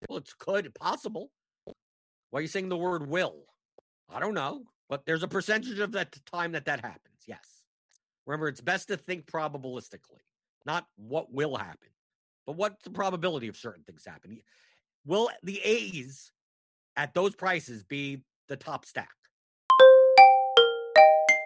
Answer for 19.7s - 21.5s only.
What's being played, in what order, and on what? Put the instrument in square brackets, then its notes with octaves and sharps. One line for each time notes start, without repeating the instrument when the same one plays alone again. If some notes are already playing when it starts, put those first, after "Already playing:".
Already playing: [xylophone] C6
C5
G5
A#4
D#5 G5
C7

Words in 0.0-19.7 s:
Well, it's good, possible. Why are you saying the word will? I don't know, but there's a percentage of that time that that happens. Yes. Remember, it's best to think probabilistically, not what will happen, but what's the probability of certain things happening. Will the A's at those prices be the top stack